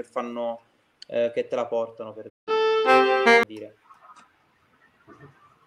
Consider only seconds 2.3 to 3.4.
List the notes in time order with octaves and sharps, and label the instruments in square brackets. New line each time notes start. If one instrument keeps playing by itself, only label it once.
[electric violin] A4
[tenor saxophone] C4 [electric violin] G4
[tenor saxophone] A#3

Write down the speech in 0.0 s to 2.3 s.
fanno eh, che te la portano per